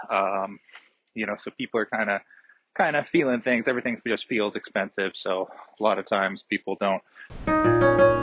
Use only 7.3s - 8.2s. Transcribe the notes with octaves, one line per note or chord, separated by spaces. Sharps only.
D#4
A#2
C#4
C#4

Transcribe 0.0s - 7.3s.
Um, you know, so people are kind of kind of feeling things. Everything just feels expensive. So a lot of times people don't